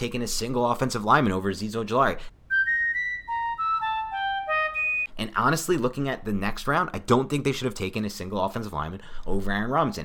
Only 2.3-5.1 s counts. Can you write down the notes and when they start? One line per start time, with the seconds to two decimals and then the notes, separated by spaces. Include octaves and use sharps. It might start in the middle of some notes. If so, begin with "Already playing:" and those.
2.51 G6
2.66 A#6
2.94 B6
3.28 A#5
3.58 E6
3.81 A5
4.12 G5
4.47 D#5
4.75 D#7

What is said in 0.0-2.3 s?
taken a single offensive lineman over Azeez Ojulari.